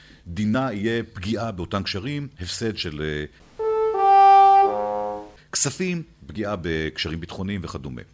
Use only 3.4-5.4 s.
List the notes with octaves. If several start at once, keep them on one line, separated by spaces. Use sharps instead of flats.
A4
G4
G#2